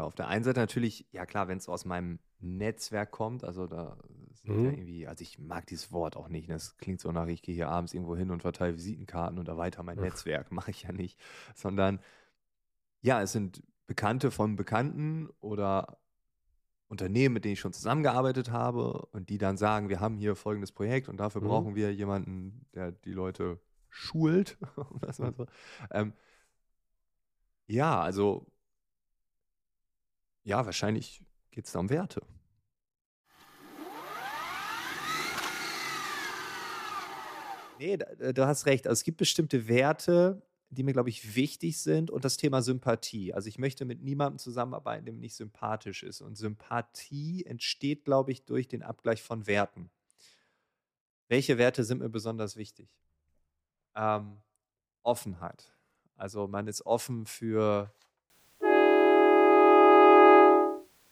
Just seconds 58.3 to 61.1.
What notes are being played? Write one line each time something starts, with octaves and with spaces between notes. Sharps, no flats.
D4 E4 F#4 G#4